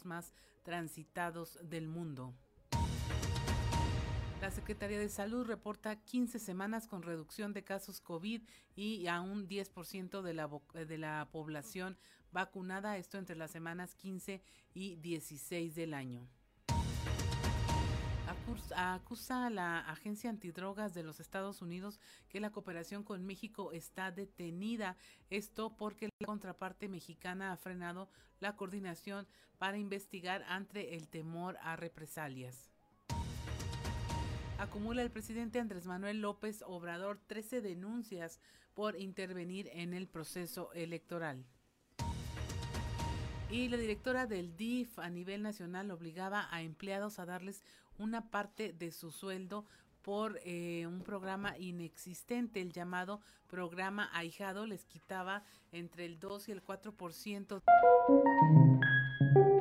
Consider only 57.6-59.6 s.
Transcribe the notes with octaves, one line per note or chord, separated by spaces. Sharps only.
F5
B4
C#4
A#5
D#3
C3
G#6
C#3
G4